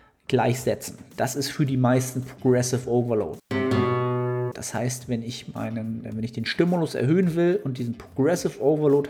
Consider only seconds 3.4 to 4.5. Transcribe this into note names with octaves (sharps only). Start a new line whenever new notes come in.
C3
B2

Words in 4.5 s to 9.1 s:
Das heißt, wenn ich meinen, wenn ich den Stimulus erhöhen will und diesen Progressive Overload